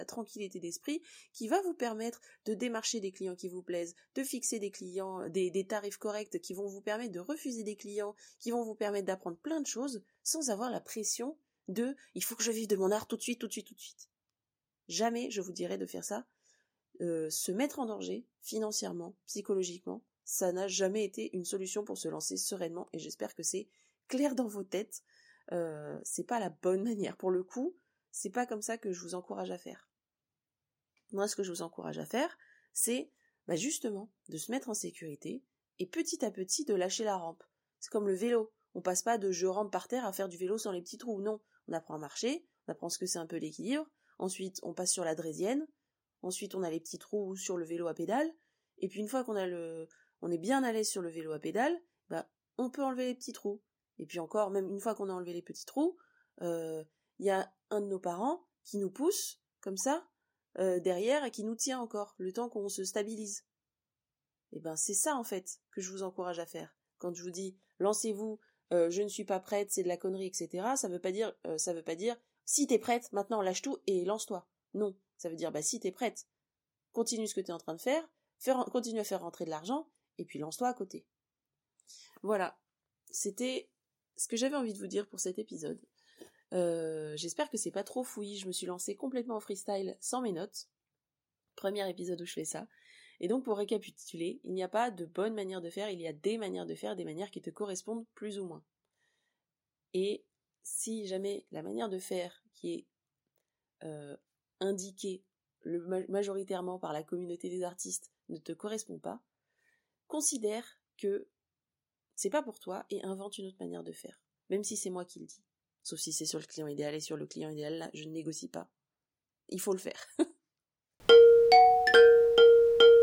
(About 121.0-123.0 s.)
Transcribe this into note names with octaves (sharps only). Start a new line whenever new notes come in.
A#4
F#5
A6
A#4 G6
A#4
A#4